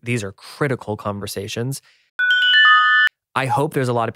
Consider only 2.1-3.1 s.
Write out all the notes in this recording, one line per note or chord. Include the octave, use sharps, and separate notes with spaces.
F#6
G7
F#7
A6
D#6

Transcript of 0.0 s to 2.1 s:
these are critical conversations.